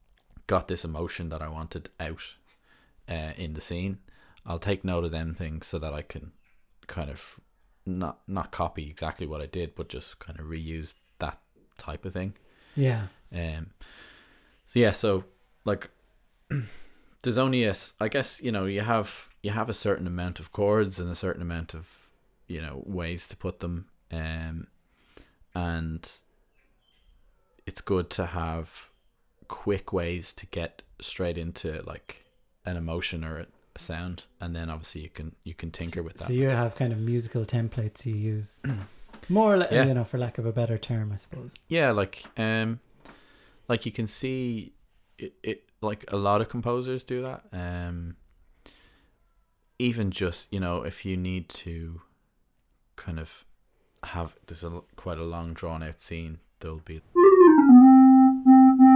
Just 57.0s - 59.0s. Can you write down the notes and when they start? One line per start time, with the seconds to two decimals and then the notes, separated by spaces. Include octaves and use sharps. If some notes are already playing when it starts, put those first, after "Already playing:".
57.15 F4
57.23 G4
57.31 F#4
57.40 F4
57.47 D#4
57.58 C#4
57.69 B3
57.81 C4
58.45 C4
58.78 C4